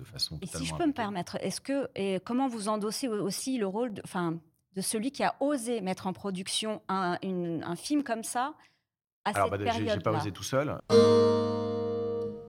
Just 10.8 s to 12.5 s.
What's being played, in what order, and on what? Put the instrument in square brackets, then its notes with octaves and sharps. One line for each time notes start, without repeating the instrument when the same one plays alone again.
[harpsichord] G#2 A#3